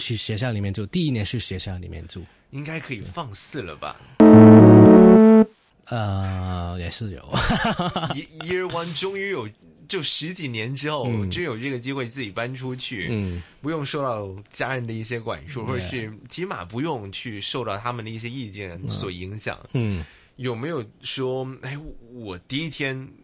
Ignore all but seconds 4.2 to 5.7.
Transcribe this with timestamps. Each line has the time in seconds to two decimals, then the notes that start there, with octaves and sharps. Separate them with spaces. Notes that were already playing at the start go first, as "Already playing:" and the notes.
Already playing: A3 D#4
4.33 A2
4.60 F#3
4.86 A3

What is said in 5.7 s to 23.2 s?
呃，也是有。Year One 终于有，就十几年之后，嗯。真有这个机会自己搬出去，嗯，不用受到家人的一些管束或者是起码不用去受到他们的一些意见所影响。嗯，有没有说，哎，我第一天